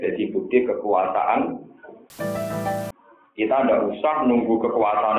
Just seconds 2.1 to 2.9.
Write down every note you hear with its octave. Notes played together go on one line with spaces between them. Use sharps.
A2 E3 G3 D5
E5
A2 E3 G3 E5
D5 G5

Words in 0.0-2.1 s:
jadi bukti kekuasaan.